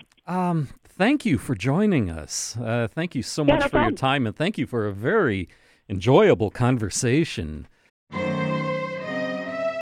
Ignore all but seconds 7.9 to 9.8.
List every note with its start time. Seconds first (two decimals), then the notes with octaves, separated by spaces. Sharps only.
8.12 F#2 D#3 F#3 A3 C5
9.02 C#3 F#3 C4 D#5
9.47 E5